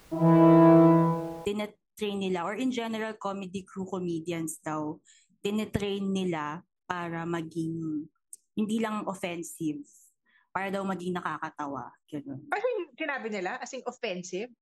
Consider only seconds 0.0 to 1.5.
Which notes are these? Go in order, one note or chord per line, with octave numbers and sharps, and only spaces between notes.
D#3 E3 E4